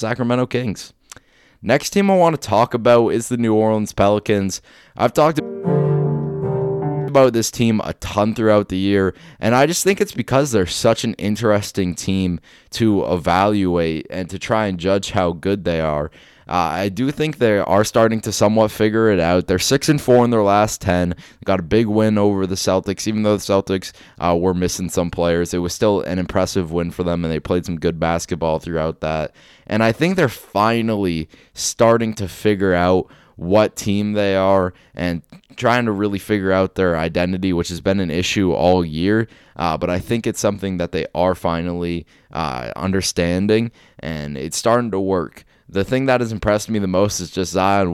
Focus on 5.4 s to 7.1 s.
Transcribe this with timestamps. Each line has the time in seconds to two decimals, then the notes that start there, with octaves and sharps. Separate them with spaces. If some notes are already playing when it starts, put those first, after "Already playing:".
Already playing: G3 A#3
5.65 D3 F3 G3
6.04 D#2
6.43 C3 D#3 G3
6.82 D3